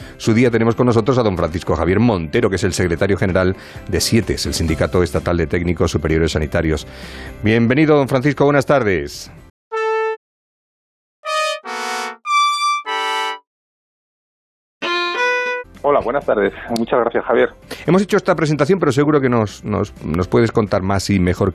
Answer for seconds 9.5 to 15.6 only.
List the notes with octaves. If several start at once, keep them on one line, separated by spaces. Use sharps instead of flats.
A4
D5 D#5
A#3 B3 F#4 A4
D6
D4 G4 A4 B5
F4
B4